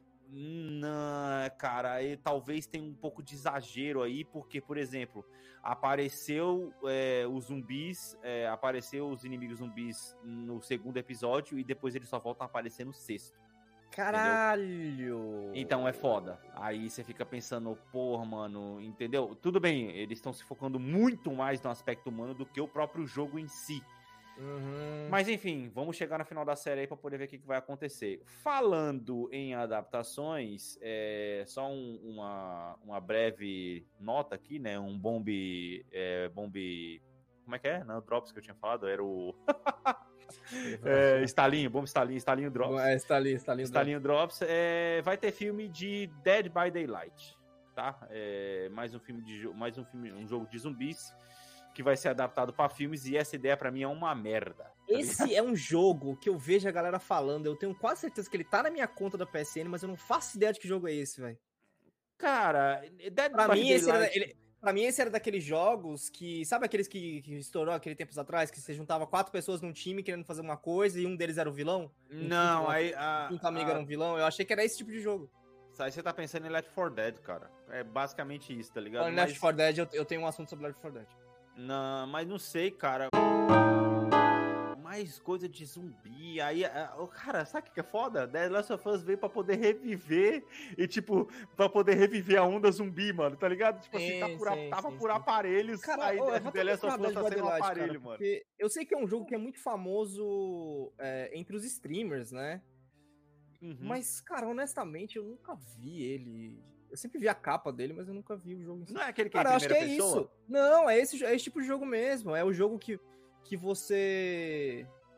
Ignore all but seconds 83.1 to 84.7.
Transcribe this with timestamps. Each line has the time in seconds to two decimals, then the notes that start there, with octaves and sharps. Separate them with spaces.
83.13 G#3 E4 A4
83.49 A2 D#4 G5
84.12 D4 E4 G#4 B4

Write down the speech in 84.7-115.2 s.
Mais coisa de zumbi. Aí, ah, o cara, sabe o que é foda? The Last of Us veio pra poder reviver e, tipo, pra poder reviver a onda zumbi, mano, tá ligado? Tipo assim, Sim, tá por, sim, tava sim, por aparelhos. Cara, aí eu The Last of Us tá sendo um aparelho, cara, mano. eu sei que é um jogo que é muito famoso é, entre os streamers, né? Uhum. Mas, cara, honestamente, eu nunca vi ele. Eu sempre vi a capa dele, mas eu nunca vi o jogo em si. Não é aquele que Cara, é eu em acho que é pessoa? isso. Não, é esse, é esse tipo de jogo mesmo. É o jogo que, que você.